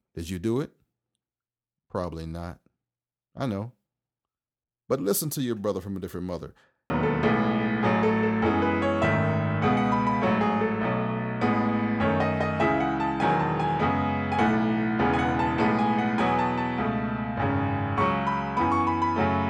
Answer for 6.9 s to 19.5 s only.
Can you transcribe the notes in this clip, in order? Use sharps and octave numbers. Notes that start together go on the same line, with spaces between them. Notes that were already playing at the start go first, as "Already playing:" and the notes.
Already playing: E1 D#2 D#3 F#3 B3
A4
B1 A2 G#3 B3 A4
A1 A2 F#3 A3 G#4
A4
A4
F#2 E3 G#3 B3 A4
B4
C#5
G#1 F#2 D#3 A3 E5
C#2 B2 G#3 B3 F#5
F#5
B5
B5
A1 G#2 F#3 A3 C#5
G#4
A4
B1 B2 F#3 A3
A1 A2 G#3 B3
F#2 D#3 A3 C#5
D#5
D#5
C#2 C#3 E3 G#3 E5
F#5
A5
E1 E2 D#3 F#3 G#5
A5
G#5
F#2 C#3 G#3 B3
G#5
B1 A2 E3 A3 F#5
E1 E2 C#3 E3 B3
G#5
F#5
A5
B1 A2 G#3 B3 A5
G#5
F#5
E2 B2 F#3 B3 G#5
A5
A5
C#2 B2 A3
G#1 F#2 C#3
C#2 C#3 F#3 C#6
B5
F#2 E3 B3 B5
C#6
B5
B5
F#2 C#3 F#3 A3